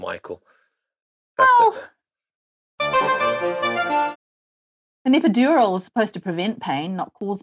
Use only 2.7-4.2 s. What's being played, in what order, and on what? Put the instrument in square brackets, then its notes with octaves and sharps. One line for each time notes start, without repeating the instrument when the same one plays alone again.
[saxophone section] D2 D5
C5
D3 G3
C5
A#2 D5
F3
A#2 D5
F5
F3
D4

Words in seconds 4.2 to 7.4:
An epidural is supposed to prevent pain, not cause